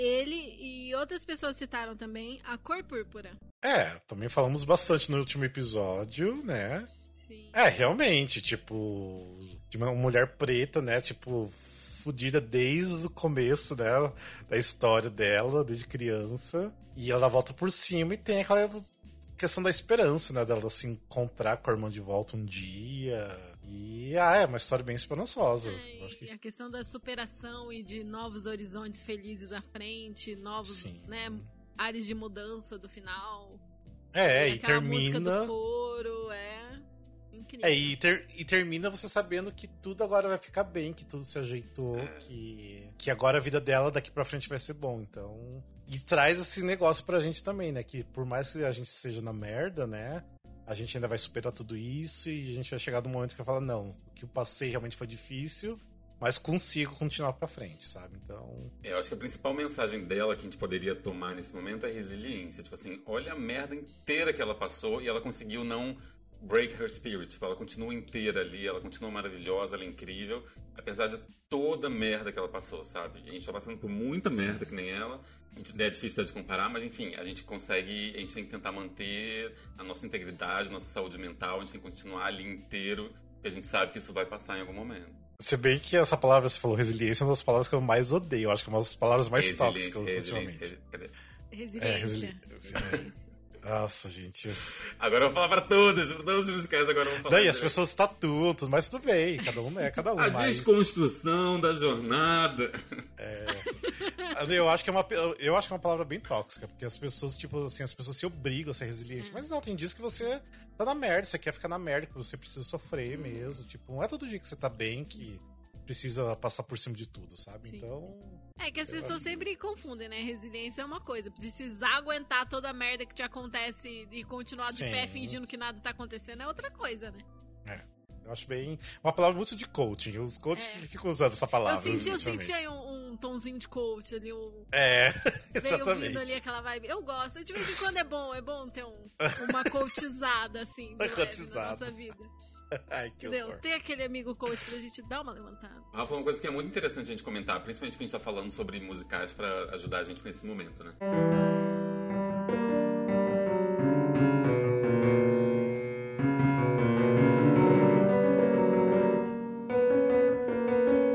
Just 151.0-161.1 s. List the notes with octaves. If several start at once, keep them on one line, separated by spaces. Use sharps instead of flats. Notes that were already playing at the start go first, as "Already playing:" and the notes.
Already playing: G3
E3
G3
G3
G3
A#3
D4
G3
G3
F#3
C#3
D3
C#3
B2
B2
A#2
B2
C#3
C#3
B2
A#2
B2
C#3
D3
F#3
A#3
G3
G3
B3
C#4
A#3
F#3
F#3
G3
A#3
B3
C#4
B3
B3
A#3
B3
C#4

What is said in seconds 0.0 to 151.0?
Ele e outras pessoas citaram também a cor púrpura. É, também falamos bastante no último episódio, né? Sim. É, realmente, tipo, de uma mulher preta, né? Tipo, fudida desde o começo, né? Da história dela, desde criança. E ela volta por cima e tem aquela questão da esperança, né? Dela se encontrar com a irmã de volta um dia. E, ah, é uma história bem esperançosa. É, e que a questão da superação e de novos horizontes felizes à frente, novos, Sim. né, áreas de mudança do final. É, e música termina. do coro, é incrível. É, e, ter- e termina você sabendo que tudo agora vai ficar bem, que tudo se ajeitou, É. que, que agora a vida dela daqui pra frente vai ser bom. Então. E traz esse negócio pra gente também, né? Que por mais que a gente seja na merda, né? A gente ainda vai superar tudo isso e a gente vai chegar num momento que vai falar, não, o que eu passei realmente foi difícil, mas consigo continuar pra frente, sabe? Então. É, eu acho que a principal mensagem dela que a gente poderia tomar nesse momento é resiliência. Tipo assim, olha a merda inteira que ela passou e ela conseguiu não break her spirit. Tipo, ela continua inteira ali, ela continua maravilhosa, ela é incrível, apesar de toda a merda que ela passou, sabe? E a gente tá passando por muita merda que nem ela. A gente, é difícil de comparar, mas enfim, a gente consegue, a gente tem que tentar manter a nossa integridade, nossa saúde mental, a gente tem que continuar ali inteiro, porque a gente sabe que isso vai passar em algum momento. Se bem que essa palavra, você falou resiliência, é uma das palavras que eu mais odeio. Eu acho que é uma das palavras mais tóxicas resiliência, ultimamente. resiliência, cadê? Resiliência. É, resili- Nossa, gente. Agora eu vou falar pra todos, pra todos os musicais agora eu vou falar. Daí as pessoas tatuam, tudo, mas tudo bem, cada um é cada um. A mas desconstrução da jornada. eu acho que é uma eu acho que é uma palavra bem tóxica, porque as pessoas, tipo assim, as pessoas se obrigam a ser resiliente. Mas não, tem dias que você tá na merda, você quer ficar na merda, que você precisa sofrer mesmo. Tipo, não é todo dia que você tá bem que precisa passar por cima de tudo, sabe? Sim. Então. É que as pessoas sempre confundem, né? Resiliência é uma coisa. Precisar aguentar toda a merda que te acontece e continuar de Sim. pé fingindo que nada tá acontecendo é outra coisa, né? É. Eu acho bem. Uma palavra muito de coaching. Os coaches É. ficam usando essa palavra. eu senti, eu senti aí um, um tomzinho de coach ali, um, É, veio ouvindo ali exatamente. aquela vibe. Eu gosto. De vez em quando é bom, é bom ter um, uma coachizada assim, Uma leve na coachizada. nossa vida. Ai, que Entendeu? horror. Ter aquele amigo coach pra gente dar uma levantada. Rafa, uma coisa que é muito interessante a gente comentar, principalmente porque a gente tá falando sobre musicais pra ajudar a gente nesse momento, né?